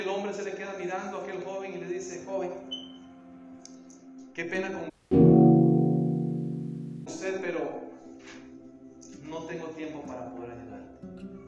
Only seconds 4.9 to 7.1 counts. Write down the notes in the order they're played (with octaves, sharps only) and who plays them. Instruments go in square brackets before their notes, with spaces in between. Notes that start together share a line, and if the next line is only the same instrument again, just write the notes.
[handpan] C#3 E3 A#3 C#4 F#4